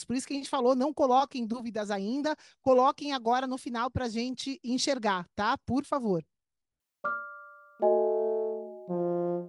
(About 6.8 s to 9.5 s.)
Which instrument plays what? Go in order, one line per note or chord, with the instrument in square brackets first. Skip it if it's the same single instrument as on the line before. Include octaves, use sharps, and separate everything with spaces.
[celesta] D5 D6 F6
[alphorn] A3 [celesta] F#4 D#5 G#5
[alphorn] F3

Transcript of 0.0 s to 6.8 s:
por isso que a gente falou, não coloquem dúvidas ainda, coloquem agora no final para a gente enxergar, tá? Por favor.